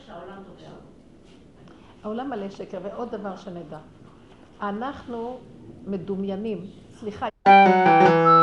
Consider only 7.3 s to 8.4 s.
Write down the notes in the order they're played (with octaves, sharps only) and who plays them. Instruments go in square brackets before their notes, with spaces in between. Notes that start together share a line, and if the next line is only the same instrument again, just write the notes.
[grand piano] G3 [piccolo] G5
[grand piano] F#3 [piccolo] F#5
[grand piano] E3 [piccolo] G5
[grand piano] F#3
E3
[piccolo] E6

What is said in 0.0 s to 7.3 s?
שהעולם תובע. העולם מלא שקר, ועוד דבר שנדע. אנחנו מדומיינים. סליחה,